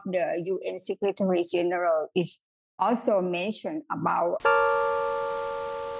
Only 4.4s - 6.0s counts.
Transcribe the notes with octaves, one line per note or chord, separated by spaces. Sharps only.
A#4 C#5 A5 D6 F6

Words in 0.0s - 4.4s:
the UN Secretary General is also mentioned about